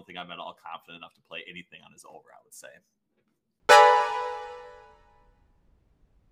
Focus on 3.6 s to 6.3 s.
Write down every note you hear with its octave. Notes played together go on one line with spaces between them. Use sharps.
A4 B4 D5 G#5 A#5 B5